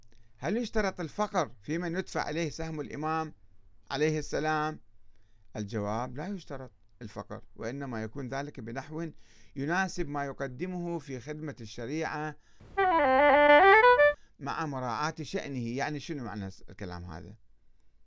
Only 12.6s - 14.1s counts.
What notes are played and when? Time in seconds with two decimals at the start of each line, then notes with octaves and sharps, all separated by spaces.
12.78 G4
12.84 F#4
12.91 E4
12.99 D4
13.05 C4
13.20 D4
13.30 C4
13.35 D4
13.49 D4
13.60 F#4
13.63 G4
13.73 A4
13.83 B4
13.98 D5